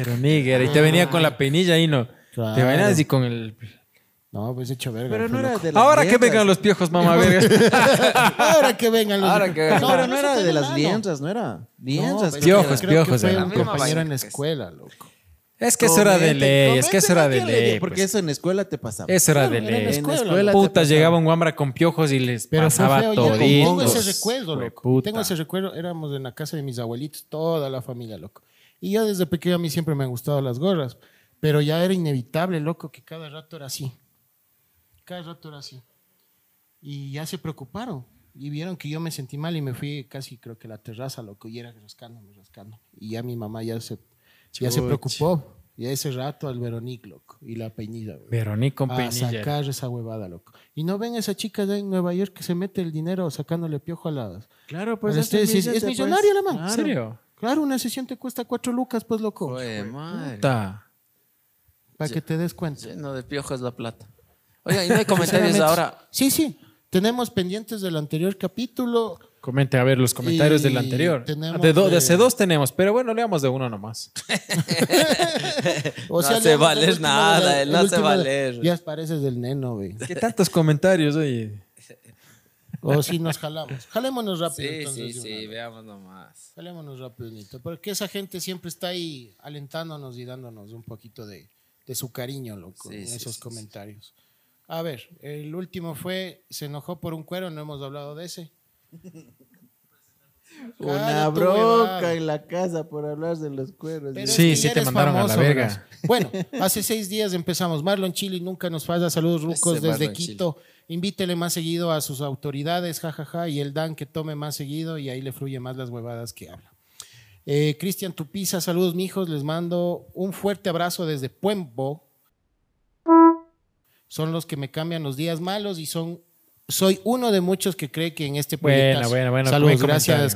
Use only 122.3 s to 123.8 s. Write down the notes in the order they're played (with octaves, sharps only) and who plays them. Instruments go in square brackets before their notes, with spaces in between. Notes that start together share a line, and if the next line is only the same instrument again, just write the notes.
[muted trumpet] E4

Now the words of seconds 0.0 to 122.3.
Pero nigger, y te venía con la peinilla y no. Claro. Te venías y con el. No, pues hecho verga. Pero no era de las Ahora que vengan los piojos, mamá verga. Ahora que vengan los. Ahora que vengan. No, pero no era de las lienzas, no era. No, Lienzas. pero Piojos, creo que piojos un compañero en la vaina que es. escuela, loco. Es que eso era de ley, es que eso era de ley. Porque pues. eso en la escuela te pasaba. Eso era de en ley. escuela. En la escuela te Puta, llegaba un guambra con piojos y les Pero pasaba feo, todo. tengo ese recuerdo, loco. Puta. Tengo ese recuerdo, éramos en la casa de mis abuelitos, toda la familia, loco. Y yo desde pequeño a mí siempre me han gustado las gorras, pero ya era inevitable, loco, que cada rato era así. Cada rato era así. Y ya se preocuparon y vieron que yo me sentí mal y me fui casi creo que a la terraza, loco, y era rascándome, rascando. Y ya mi mamá ya se, ya se preocupó. Y a ese rato al Veronique, loco, y la Peñilla. güey. Verónica con a Peñilla. sacar esa huevada, loco. Y no ven esa chica de en Nueva York que se mete el dinero sacándole piojo a las. Claro, pues es- pues. millonaria la man. ¿En Claro. serio? Claro, una sesión te cuesta cuatro lucas, pues, loco. Jue madre. Puta. Para que te des cuenta. Lleno de piojos la plata. Oigan, y no hay comentarios Sinceramente, ahora. Sí, sí. Tenemos pendientes del anterior capítulo. Comente a ver los comentarios Y del anterior. tenemos De, do- de de- hace dos tenemos, pero bueno, leamos de uno nomás. O No sea, hace leamos el valer nada, de- él el no de- valer. Ya pareces del neno, güey. ¿Qué tantos comentarios, oye? O si nos jalamos. Jalémonos rápido. Sí, entonces, sí, sí, vez. veamos nomás. Jalémonos rápido, Nito. Porque esa gente siempre está ahí alentándonos y dándonos un poquito de, de su cariño, loco, Sí, en sí, esos sí, comentarios. A ver, el último fue, se enojó por un cuero, no hemos hablado de ese. Una Cállate, bronca huevada. en la casa por hablar de los cueros. Pero Sí, es que sí te mandaron a la verga. Bueno, hace seis días empezamos. Marlon Chili nunca nos falla. Saludos rucos desde Marlon Quito. Invítele más seguido a sus autoridades, jajaja, y el Dan que tome más seguido y ahí le fluye más las huevadas que habla. Eh, Cristian Tupiza, saludos mijos, les mando un fuerte abrazo desde Puembo.